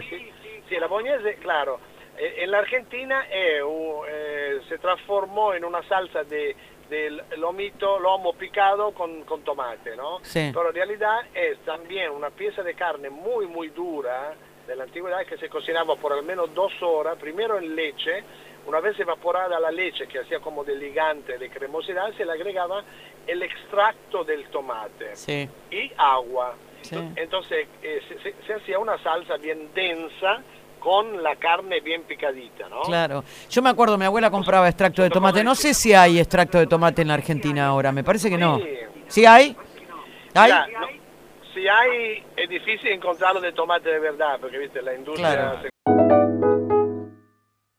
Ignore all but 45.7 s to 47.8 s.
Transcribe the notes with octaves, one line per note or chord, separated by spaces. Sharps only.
G#2 G#3 B3 E4 F#5
E5
D5 F#5
G#4 B4
G#4